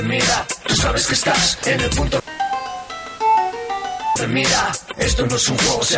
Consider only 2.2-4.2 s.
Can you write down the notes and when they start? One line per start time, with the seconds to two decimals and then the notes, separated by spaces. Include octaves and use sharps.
2.27 D#4
2.40 G5
2.53 C5
2.66 F#5
2.90 E5
3.06 E5
3.20 A4
3.37 F#4
3.53 A#4
3.69 G4
3.84 F#5
4.00 A5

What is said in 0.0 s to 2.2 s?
mira. Tú sabes que estás en el punto